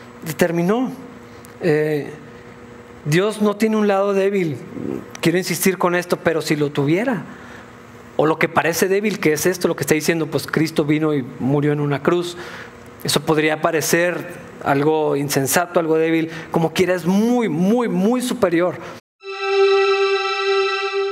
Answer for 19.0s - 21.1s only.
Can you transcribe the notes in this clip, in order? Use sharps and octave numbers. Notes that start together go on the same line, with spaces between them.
G4 E6